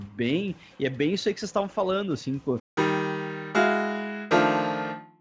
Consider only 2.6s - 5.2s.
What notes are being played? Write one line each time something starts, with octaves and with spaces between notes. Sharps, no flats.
D#3 G3
G#3 E4 F#4 F5
D#3 F3 A3 D4 F4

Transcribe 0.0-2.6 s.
Bem, e é bem isso aí que vocês estavam falando, assim,